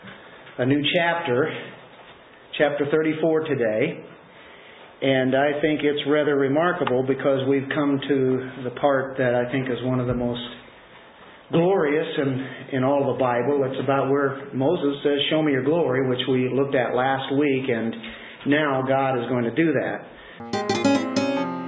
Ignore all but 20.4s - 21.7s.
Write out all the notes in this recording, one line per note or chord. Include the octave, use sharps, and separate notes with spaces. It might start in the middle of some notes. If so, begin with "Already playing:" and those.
Already playing: A#2
G#3 G4
G4
A#2 F4
C#4
C4 E4
C3 C#4
F3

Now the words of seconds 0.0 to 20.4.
a new chapter, chapter 34 today. And I think it's rather remarkable because we've come to the part that I think is one of the most glorious in, in all the Bible. It's about where Moses says, Show me your glory, which we looked at last week, and now God is going to do that.